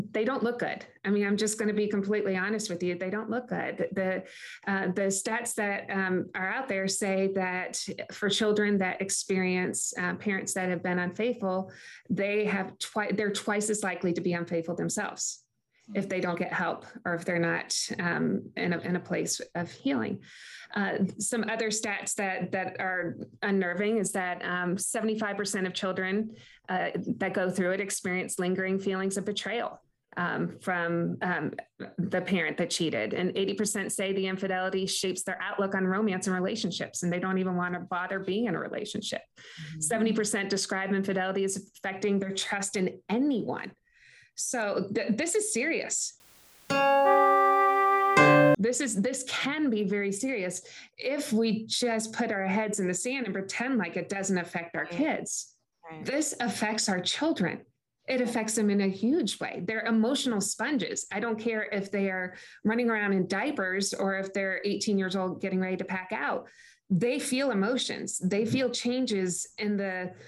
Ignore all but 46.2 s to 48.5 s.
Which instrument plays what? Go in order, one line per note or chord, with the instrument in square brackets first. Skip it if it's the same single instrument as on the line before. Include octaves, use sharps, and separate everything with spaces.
[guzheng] C#4
[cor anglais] G4
[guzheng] D3 C5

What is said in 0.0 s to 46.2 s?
they don't look good. I mean, I'm just going to be completely honest with you; they don't look good. The uh, the stats that um, are out there say that for children that experience uh, parents that have been unfaithful, they have twice they're twice as likely to be unfaithful themselves if they don't get help or if they're not um, in, a, in a place of healing. Uh, some other stats that that are unnerving is that um, 75% of children uh, that go through it experience lingering feelings of betrayal um, from um, the parent that cheated. And 80% say the infidelity shapes their outlook on romance and relationships, and they don't even want to bother being in a relationship. Mm-hmm. 70% describe infidelity as affecting their trust in anyone. So th- this is serious.